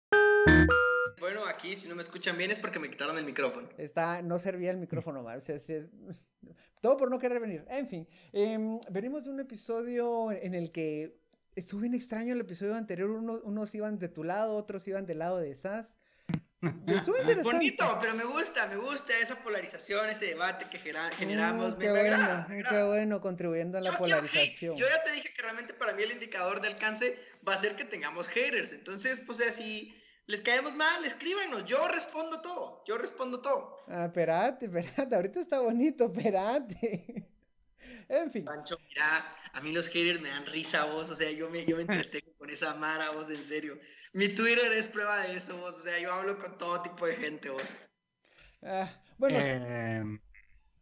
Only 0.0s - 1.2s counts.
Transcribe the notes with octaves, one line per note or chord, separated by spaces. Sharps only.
G#4 G6
D#2 E3 D#4 F4 G6 A6
B4 D#6 F6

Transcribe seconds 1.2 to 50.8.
Bueno, aquí si no me escuchan bien es porque me quitaron el micrófono. Está, no servía el micrófono más. todo por no querer venir. En fin, em, venimos de un episodio en el que estuvo bien extraño el episodio anterior. Unos, iban de tu lado, otros iban del lado de SAS. Estuvo interesante. Bonito, pero me gusta, me gusta esa polarización, ese debate que generamos. Mm, qué, bueno, qué bueno, contribuyendo a la polarización. Yo ya te dije que realmente para mí el indicador de alcance va a ser que tengamos haters. Entonces, pues así les caemos mal, escríbanos, yo respondo todo, yo respondo todo. Ah, espérate, espérate, ahorita está bonito, espérate. En fin. Pancho, mira, a mí los haters me dan risa, vos, o sea, yo me, yo me entretengo con esa mara, vos, en serio. Mi Twitter es prueba de eso, vos, o sea, yo hablo con todo tipo de gente, vos. Ah, bueno. Em,